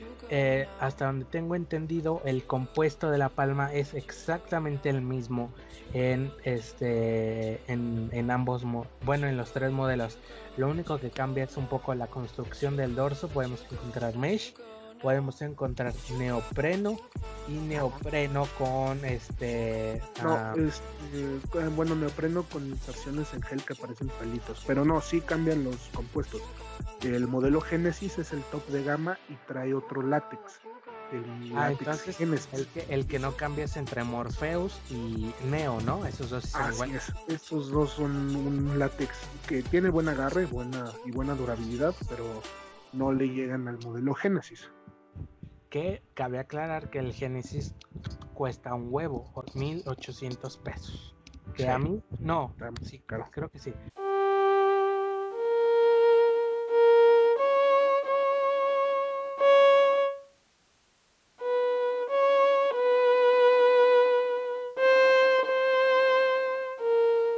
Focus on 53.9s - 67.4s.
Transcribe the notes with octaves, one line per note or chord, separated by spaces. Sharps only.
G4
A#4
A#4
C#5
C#5
C#5
B4
C#5
B4
C5
C5
A#4